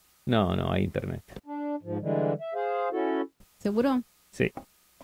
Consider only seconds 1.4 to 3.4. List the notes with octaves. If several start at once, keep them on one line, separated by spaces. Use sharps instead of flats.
D4
G#2 F3
D3 E3 G3 G#3
E5
G#4 C5 F5
C#4 E4 F#4 A4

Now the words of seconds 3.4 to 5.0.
¿Seguro? Sí.